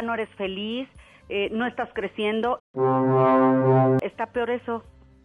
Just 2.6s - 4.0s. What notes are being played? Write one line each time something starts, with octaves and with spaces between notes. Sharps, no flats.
C3
C3
C3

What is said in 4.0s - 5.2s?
Está peor eso.